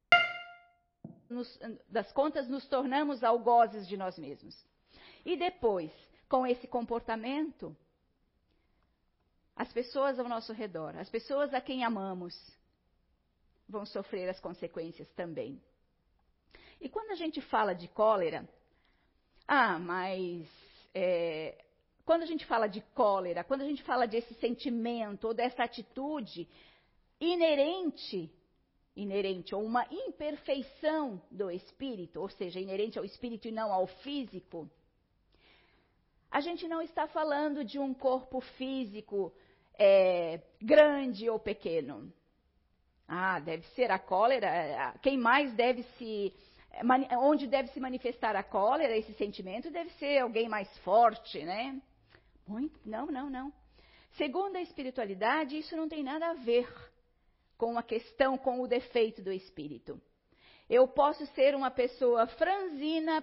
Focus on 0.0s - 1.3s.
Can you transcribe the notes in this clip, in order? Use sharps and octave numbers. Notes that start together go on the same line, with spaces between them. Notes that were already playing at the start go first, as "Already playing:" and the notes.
F5